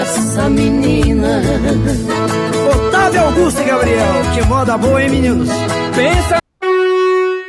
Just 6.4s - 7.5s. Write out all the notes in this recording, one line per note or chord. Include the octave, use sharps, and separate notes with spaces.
F#4